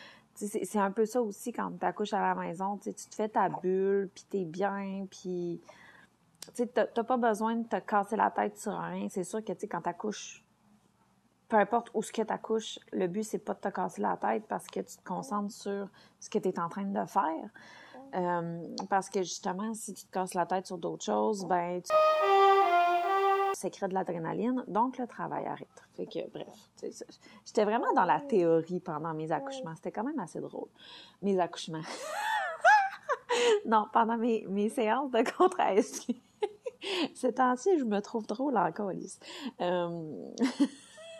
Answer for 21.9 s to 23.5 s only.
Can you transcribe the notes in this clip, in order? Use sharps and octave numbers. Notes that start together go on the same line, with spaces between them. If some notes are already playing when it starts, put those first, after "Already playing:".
Already playing: D#5
G4
F4
G4